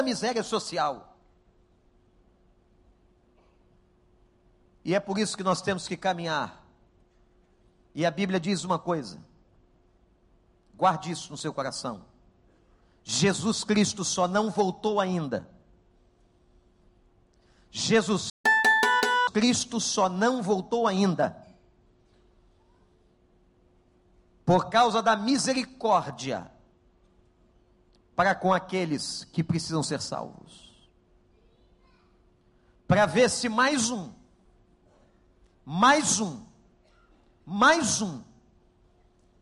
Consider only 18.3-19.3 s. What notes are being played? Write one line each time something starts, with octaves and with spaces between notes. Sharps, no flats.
A5
A5
B4
B4